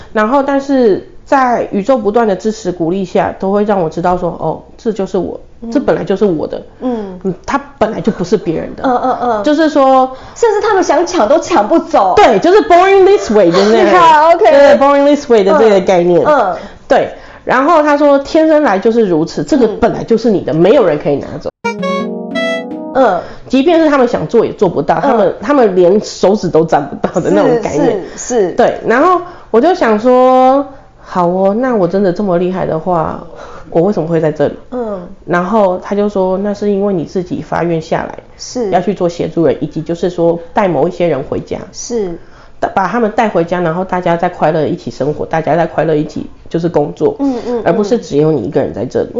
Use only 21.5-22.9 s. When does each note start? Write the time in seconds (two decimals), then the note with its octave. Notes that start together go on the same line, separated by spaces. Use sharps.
21.64 G#3 A#4
21.79 F#3 C#5
21.90 G#3
22.00 A#3
22.31 C#4
22.35 B3 E5
22.71 D#4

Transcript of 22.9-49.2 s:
嗯，即便是他们想做也做不到，嗯、他们他们连手指都沾不到的那种概念。是是。对，然后我就想说，好哦，那我真的这么厉害的话，我为什么会在这里？嗯。然后他就说，那是因为你自己发愿下来，是要去做协助人，以及就是说带某一些人回家。是。把他们带回家，然后大家在快乐一起生活，大家在快乐一起就是工作，嗯嗯，嗯，而不是只有你一个人在这里。